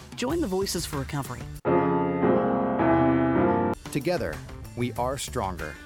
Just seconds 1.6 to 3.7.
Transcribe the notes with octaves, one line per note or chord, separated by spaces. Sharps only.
F2 C#3 F3
C2 A#2 G#3 C4
E2 C3 E3
G2 F3 A#3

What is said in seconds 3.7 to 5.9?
Together, we are stronger.